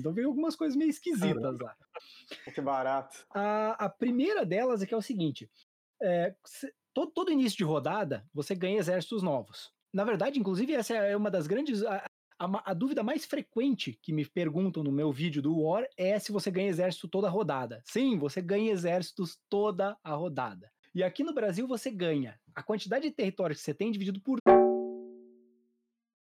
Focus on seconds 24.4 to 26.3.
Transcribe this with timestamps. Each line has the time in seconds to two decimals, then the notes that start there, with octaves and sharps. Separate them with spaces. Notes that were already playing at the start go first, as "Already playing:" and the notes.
24.46 A#3 F#4 A4 D5 G5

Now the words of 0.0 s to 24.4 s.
Então veio algumas coisas meio esquisitas lá. Que barato. A, a primeira delas é que é o seguinte: é, todo, todo início de rodada você ganha exércitos novos. Na verdade, inclusive, essa é uma das grandes. A, a dúvida mais frequente que me perguntam no meu vídeo do War é se você ganha exército toda a rodada. Sim, você ganha exércitos toda a rodada. E aqui no Brasil você ganha a quantidade de territórios que você tem dividido por